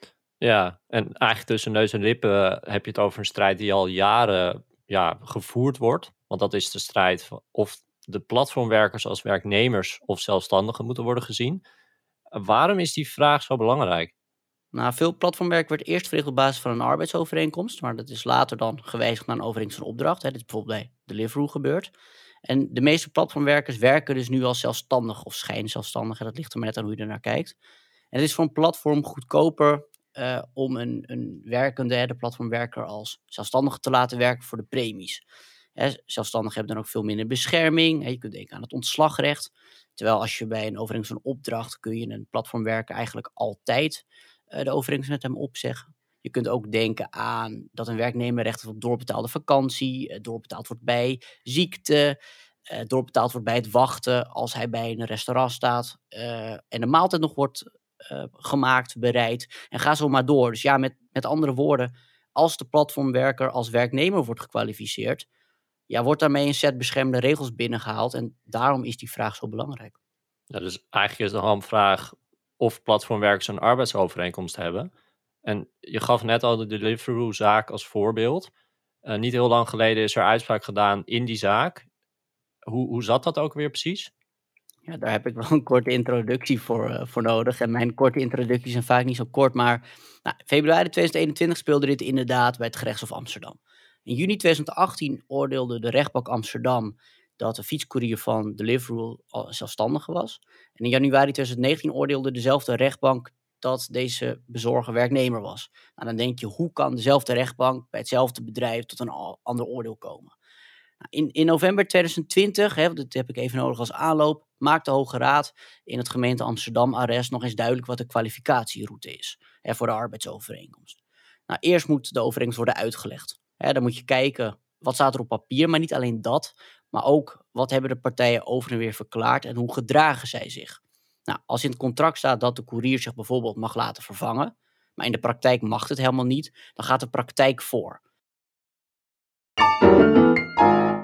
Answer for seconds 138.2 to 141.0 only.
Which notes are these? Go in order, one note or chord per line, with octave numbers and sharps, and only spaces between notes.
A5 D6 A6 C#7 F7
E2 F#3 G3 A#4
D3 A3 F6
E3 B3 A4
C7
G#1 F4 G#5 A#5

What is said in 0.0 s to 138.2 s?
Ja, en eigenlijk tussen neus en lippen heb je het over een strijd die al jaren ja, gevoerd wordt. Want dat is de strijd of de platformwerkers als werknemers of zelfstandigen moeten worden gezien. Waarom is die vraag zo belangrijk? Nou, veel platformwerk werd eerst verricht op basis van een arbeidsovereenkomst, maar dat is later dan gewijzigd naar een overeenkomst van opdracht. Hè. Dit is bijvoorbeeld bij Deliveroo gebeurd. En de meeste platformwerkers werken dus nu als zelfstandig of schijnzelfstandig. Dat ligt er maar net aan hoe je er naar kijkt. En het is voor een platform goedkoper uh, om een, een werkende, de platformwerker, als zelfstandige te laten werken voor de premies. Hè, zelfstandigen hebben dan ook veel minder bescherming. Hè, je kunt denken aan het ontslagrecht. Terwijl als je bij een overeenkomst van opdracht kun je een platformwerker eigenlijk altijd de overeenkomst met hem opzeggen. Je kunt ook denken aan dat een werknemer recht op doorbetaalde vakantie, uh, doorbetaald wordt bij ziekte, uh, doorbetaald wordt bij het wachten als hij bij een restaurant staat en de maaltijd nog wordt gemaakt, bereid en ga zo maar door. Dus ja, met, met andere woorden, als de platformwerker als werknemer wordt gekwalificeerd, ja, wordt daarmee een set beschermde regels binnengehaald en daarom is die vraag zo belangrijk. Ja, dus eigenlijk is de hamvraag of platformwerkers een arbeidsovereenkomst hebben. En je gaf net al de Deliveroo-zaak als voorbeeld. Uh, niet heel lang geleden is er uitspraak gedaan in die zaak. Hoe, hoe zat dat ook weer precies? Ja, daar heb ik wel een korte introductie voor, uh, voor nodig. En mijn korte introducties zijn vaak niet zo kort, maar nou, februari 2021 speelde dit inderdaad bij het gerechtshof Amsterdam. In juni 2018 oordeelde de rechtbank Amsterdam dat de fietscourier van Deliveroo zelfstandige was. En in januari 2019 oordeelde dezelfde rechtbank dat deze bezorger werknemer was. Nou, dan denk je, hoe kan dezelfde rechtbank bij hetzelfde bedrijf tot een ander oordeel komen? Nou, in, in november 2020, hè, dat heb ik even nodig als aanloop, maakt de Hoge Raad in het gemeente Amsterdam-arrest nog eens duidelijk wat de kwalificatieroute is hè, voor de arbeidsovereenkomst. Nou, eerst moet de overeenkomst worden uitgelegd. Hè, dan moet je kijken wat staat er op papier, maar niet alleen dat, maar ook wat hebben de partijen over en weer verklaard en hoe gedragen zij zich. Nou, als in het contract staat dat de courier zich bijvoorbeeld mag laten vervangen, maar in de praktijk mag het helemaal niet, dan gaat de praktijk voor.